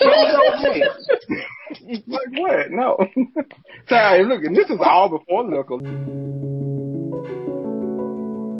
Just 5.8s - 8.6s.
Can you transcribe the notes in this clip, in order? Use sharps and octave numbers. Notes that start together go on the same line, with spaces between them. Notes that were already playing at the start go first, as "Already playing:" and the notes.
Already playing: C#3
C#3
C#3
C#3
C#3
C#3
C#3
E3
B4
F#4
C#4
A3
F#4
B4
A3
A3